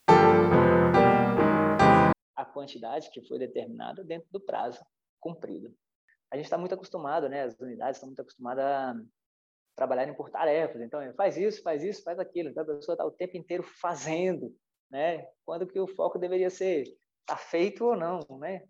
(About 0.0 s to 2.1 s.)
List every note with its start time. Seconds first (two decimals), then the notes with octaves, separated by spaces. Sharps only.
0.08 G2 D3 F3 A#3 G4 A4
0.51 F2 C3 F3 G#3 B3
0.94 B2 G3 A#3 G4
1.37 F#2 D#3 G#3
1.79 F2 C#3 E3 G#3 B3 G4